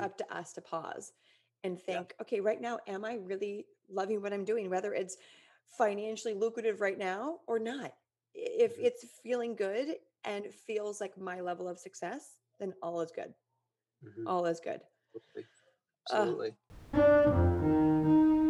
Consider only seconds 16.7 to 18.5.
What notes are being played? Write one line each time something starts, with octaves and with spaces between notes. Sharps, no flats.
D4
F2
D#3
D#4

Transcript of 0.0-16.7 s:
mm-hmm. up to us to pause and think yeah. okay right now am i really loving what i'm doing whether it's financially lucrative right now or not if mm-hmm. it's feeling good and feels like my level of success then all is good. Mm-hmm. All is good. Absolutely. Uh,